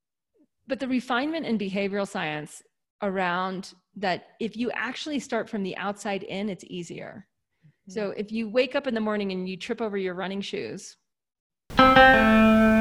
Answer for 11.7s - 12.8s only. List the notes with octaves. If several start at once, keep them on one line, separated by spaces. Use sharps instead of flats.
C4
C4
A3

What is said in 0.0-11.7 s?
But the refinement in behavioral science around that, if you actually start from the outside in, it's easier. Mm-hmm. So if you wake up in the morning and you trip over your running shoes,